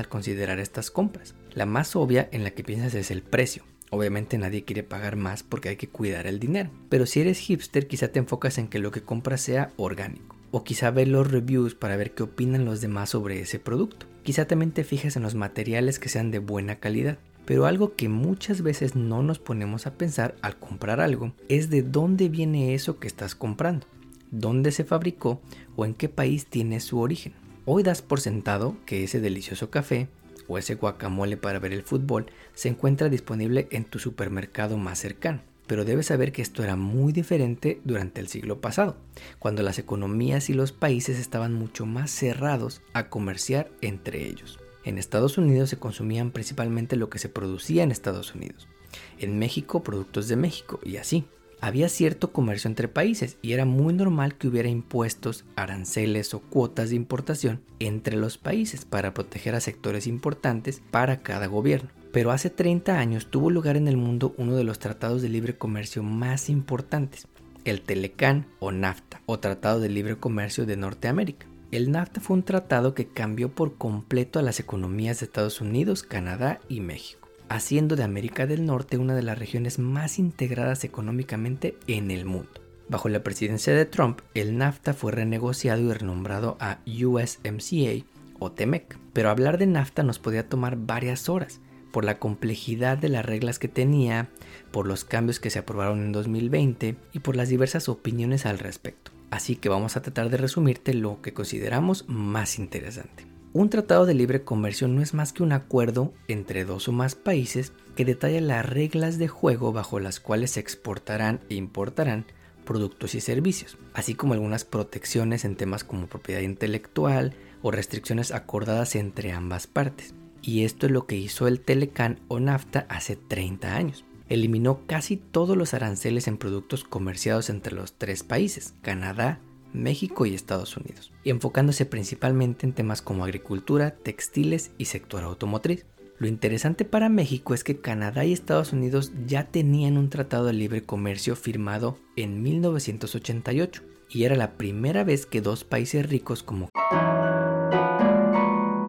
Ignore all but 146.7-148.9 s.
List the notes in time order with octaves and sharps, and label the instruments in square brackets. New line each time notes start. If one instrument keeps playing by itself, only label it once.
[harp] E5 A#5 C#6
F#2 E3 D#4
F#6
F3 F#4 B4 B5 F#6
G#3 A#3 D5
B4 A#5 C#6